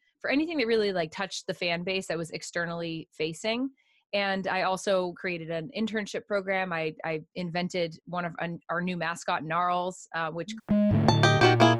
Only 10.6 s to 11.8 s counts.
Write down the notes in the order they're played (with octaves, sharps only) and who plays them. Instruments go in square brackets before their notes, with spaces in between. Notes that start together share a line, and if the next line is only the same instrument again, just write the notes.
[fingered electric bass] G#3
G#2 D3 A3
[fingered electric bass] A2 D3 [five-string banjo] A5
[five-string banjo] G4 D#5
[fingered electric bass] A#2 [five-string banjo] D#3 F#4 G4
[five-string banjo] A#3 E4 G#4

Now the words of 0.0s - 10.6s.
for anything that really like touched the fan base that was externally facing and I also created an internship program. I, I invented one of our new mascot, Gnarlz, uh, which mm-hmm.